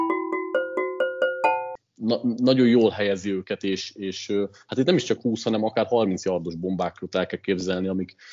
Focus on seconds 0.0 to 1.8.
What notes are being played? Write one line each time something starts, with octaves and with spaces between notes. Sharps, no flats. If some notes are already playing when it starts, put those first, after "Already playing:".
Already playing: E4 G5 B5
F#4
F#4
C5
F#4
C5
C5
C5 F#5 A5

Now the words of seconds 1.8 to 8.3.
Na, nagyon jól helyezi őket, és, és hát itt nem is csak 20, hanem akár 30 yardos bombákról el kell képzelni, amik,